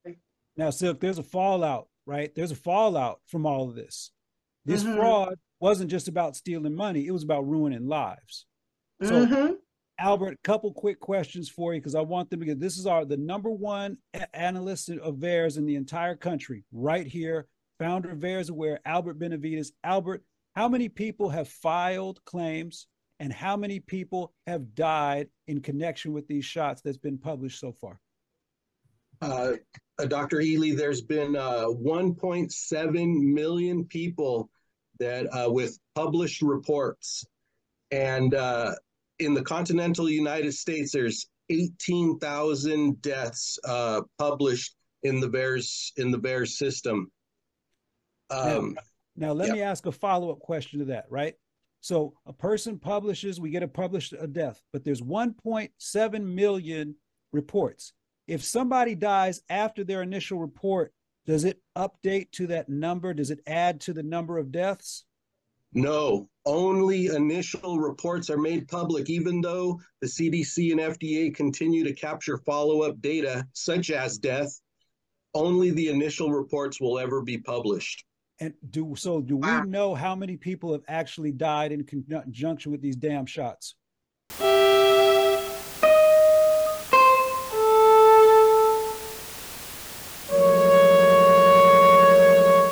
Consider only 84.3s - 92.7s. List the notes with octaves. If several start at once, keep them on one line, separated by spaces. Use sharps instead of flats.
G4 E5
D#5
C5
A4
F3 F#3 G#3 A3 A#4 C#5